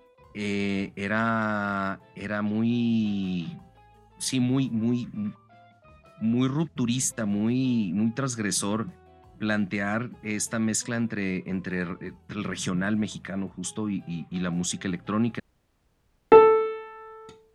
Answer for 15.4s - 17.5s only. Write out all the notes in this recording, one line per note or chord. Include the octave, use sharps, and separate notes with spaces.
A4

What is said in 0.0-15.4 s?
eh, era, era muy, sí, muy, muy, muy rupturista, muy, muy transgresor plantear esta mezcla entre, entre el regional mexicano justo y, la música electrónica.